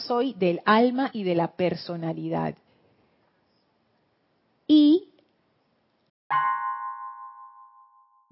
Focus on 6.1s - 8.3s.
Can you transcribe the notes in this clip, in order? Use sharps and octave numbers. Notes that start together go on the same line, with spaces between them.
G#5 A#5 C6 C#6 F#6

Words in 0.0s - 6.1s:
soy, del alma y de la personalidad. Y